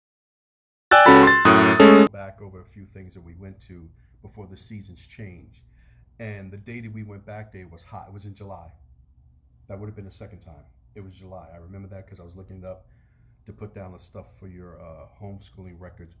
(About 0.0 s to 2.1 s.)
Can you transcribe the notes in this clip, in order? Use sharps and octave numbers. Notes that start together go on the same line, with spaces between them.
D5 G5 G#5 E6 F#6 A6
C#2 C#4 F#4 A4 B5 A6
C6 A6
F#2 A2 D#6 F#6
G#3 A3 C#4 A4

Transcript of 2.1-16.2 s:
back over a few things that we went to before the seasons change. And the day that we went back there was hot. It was in July. That would have been the second time. It was July. I remember that because I was looking it up. To put down the stuff for your uh, homeschooling records.